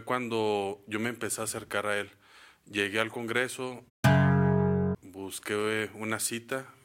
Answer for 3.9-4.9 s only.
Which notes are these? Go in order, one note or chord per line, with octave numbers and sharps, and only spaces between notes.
F#2 C#3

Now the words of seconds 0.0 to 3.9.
cuando yo me empecé a acercar a él. Llegué al Congreso,